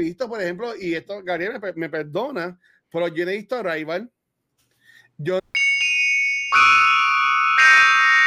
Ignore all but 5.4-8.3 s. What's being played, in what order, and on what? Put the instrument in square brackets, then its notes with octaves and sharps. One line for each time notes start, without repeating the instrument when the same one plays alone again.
[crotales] C#7 F7
D#7 F7
C#6 D#6 E6 F#6 D7 D#7
G6 A#6 C7 C#7 D#7 F7